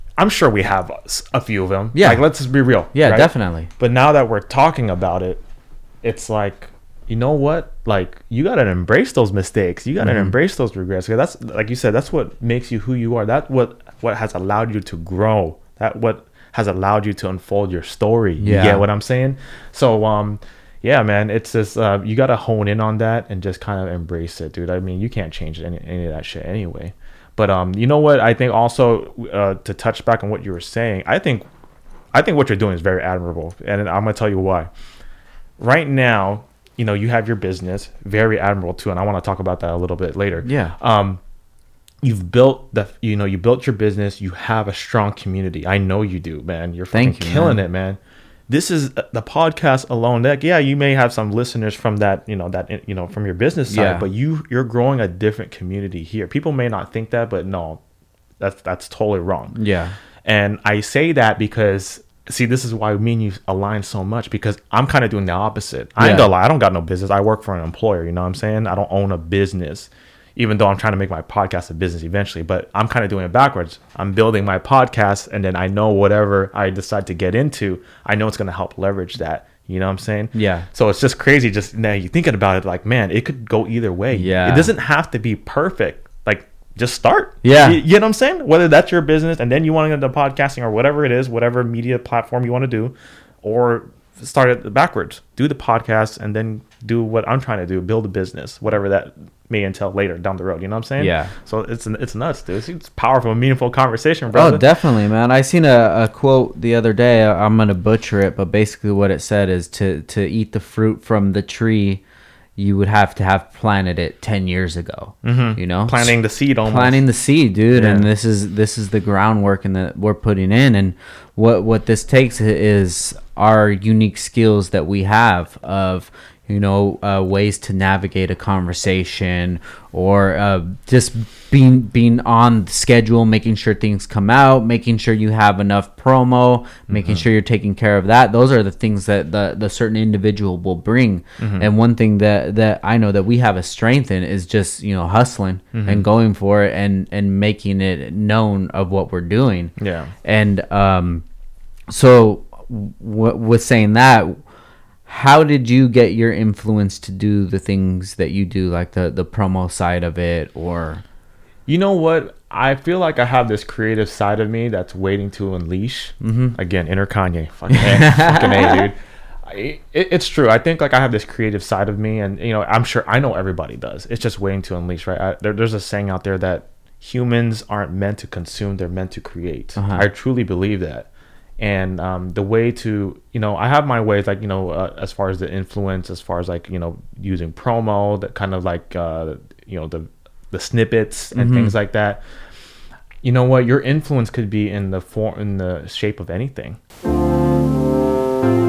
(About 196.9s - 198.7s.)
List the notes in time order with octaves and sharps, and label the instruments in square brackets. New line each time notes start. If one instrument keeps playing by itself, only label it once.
[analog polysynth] D2 D3 A3 C4 [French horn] F3
[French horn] C3
[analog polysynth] A2 F3 C4 F4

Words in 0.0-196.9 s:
I'm sure we have a few of them. Yeah. like let's just be real. Yeah, right? definitely. But now that we're talking about it, it's like, you know what? Like you gotta embrace those mistakes. You gotta Mm-hmm. embrace those regrets. 'Cause that's like you said. That's what makes you who you are. That what what has allowed you to grow. That what has allowed you to unfold your story. You Yeah. get what I'm saying? So um, yeah, man. It's just uh, you gotta hone in on that and just kind of embrace it, dude. I mean, you can't change any any of that shit anyway. But um, you know what? I think also uh, to touch back on what you were saying, I think I think what you're doing is very admirable, and I'm gonna tell you why. Right now, you know, you have your business, very admirable too, and I want to talk about that a little bit later. Yeah. Um, you've built the, you know, you built your business. You have a strong community. I know you do, man. You're fucking Thank you, killing man. it, man. This is uh, the podcast alone. That yeah, you may have some listeners from that, you know, that you know, from your business side, Yeah. but you you're growing a different community here. People may not think that, but no, that's that's totally wrong. Yeah. And I say that because see, this is why me and you align so much because I'm kind of doing the opposite. I Yeah. ain't gonna lie, I don't got no business. I work for an employer, you know what I'm saying? I don't own a business, even though I'm trying to make my podcast a business eventually, but I'm kind of doing it backwards. I'm building my podcast and then I know whatever I decide to get into, I know it's gonna help leverage that. You know what I'm saying? Yeah. So it's just crazy just now you thinking about it like, man, it could go either way. Yeah. It doesn't have to be perfect. Like just start. Yeah. You, you know what I'm saying? Whether that's your business and then you want to get into podcasting or whatever it is, whatever media platform you want to do, or start it backwards. Do the podcast and then do what I'm trying to do, build a business, whatever that may entail later down the road. You know what I'm saying? Yeah. So it's it's nuts, dude. It's, it's powerful, meaningful conversation, bro. Oh, definitely, man. I seen a, a quote the other day. I'm gonna butcher it, but basically what it said is to to eat the fruit from the tree, you would have to have planted it ten years ago. Mm-hmm. You know, Planting the seed almost. planting the seed, dude. And this is this is the groundwork and that we're putting in. And what what this takes is our unique skills that we have of you know uh, ways to navigate a conversation or uh, just being being on schedule making sure things come out making sure you have enough promo making sure you're taking care of that. Those are the things that the, the certain individual will bring. And one thing that that i know that we have a strength in is just you know hustling and going for it and and making it known of what we're doing. Yeah. and um so w- with saying that how did you get your influence to do the things that you do, like the the promo side of it, or You know what? I feel like I have this creative side of me that's waiting to unleash. Mm-hmm. Again, inner Kanye. Fucking A, fucking A dude. I, it, it's true. I think like I have this creative side of me, and you know, I'm sure I know everybody does. It's just waiting to unleash, right? I, there, there's a saying out there that humans aren't meant to consume; they're meant to create. Uh-huh. I truly believe that. And um, the way to, you know, I have my ways, like you know, uh, as far as the influence, as far as like you know, using promo, that kind of like, uh, you know, the the snippets and things like that. You know what? Your influence could be in the form in the shape of anything.